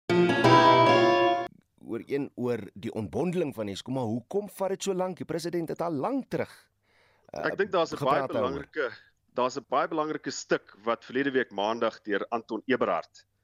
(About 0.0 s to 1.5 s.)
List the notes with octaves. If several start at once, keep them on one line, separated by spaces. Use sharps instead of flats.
F3
C#4
B2 D#4 E4 G4
F4 C#5